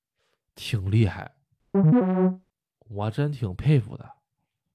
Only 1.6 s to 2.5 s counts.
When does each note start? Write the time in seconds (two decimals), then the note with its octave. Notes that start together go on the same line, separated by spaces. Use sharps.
1.74 G3
1.83 D#3
1.92 B3
2.01 F#3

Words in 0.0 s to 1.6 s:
挺厉害，